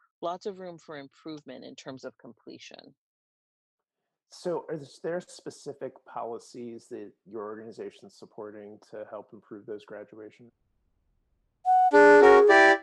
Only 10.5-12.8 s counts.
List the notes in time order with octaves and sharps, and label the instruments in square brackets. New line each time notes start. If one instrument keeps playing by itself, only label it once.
[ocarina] F#5
[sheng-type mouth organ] D4 [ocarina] G#4
[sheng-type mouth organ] C#4 F#4 A#4
E4 G4 D5